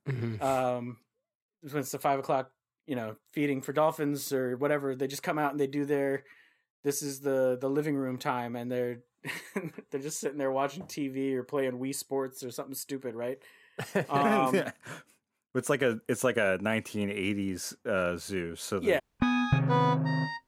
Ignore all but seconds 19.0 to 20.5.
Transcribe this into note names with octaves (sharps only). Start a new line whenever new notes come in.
B3 G#5 D#6
C3 D#3
B3 B4
A#5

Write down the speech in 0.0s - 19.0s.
Mhm. um, when it's the five o'clock, you know, feeding for dolphins or whatever, they just come out and they do their. This is the the living room time, and they're they're just sitting there watching TV or playing Wii Sports or something stupid, right? Um, it's like a it's like a 1980s uh, zoo, so they're Yeah.